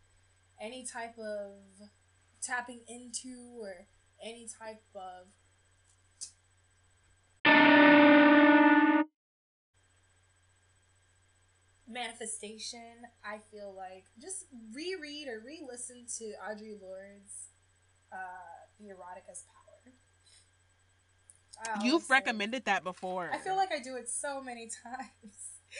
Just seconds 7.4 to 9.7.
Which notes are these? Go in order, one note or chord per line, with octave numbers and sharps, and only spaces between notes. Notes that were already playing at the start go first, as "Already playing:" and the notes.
D4 D#4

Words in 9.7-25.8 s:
manifestation, I feel like just reread or re-listen to Audre Lorde's uh, "The Erotic as Power." You've recommended that before. I feel like I do it so many times.